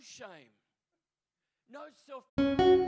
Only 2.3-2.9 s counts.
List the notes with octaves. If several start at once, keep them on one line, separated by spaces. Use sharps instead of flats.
C#4
F#4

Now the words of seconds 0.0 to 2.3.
shame, no self